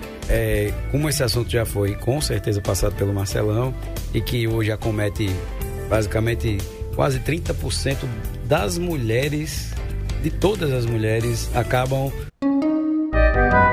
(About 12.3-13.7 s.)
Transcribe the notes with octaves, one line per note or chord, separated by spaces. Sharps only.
C#4
D#4
A1 G4 D5 D#5
G1 B3 G4
F#2 G#3 B4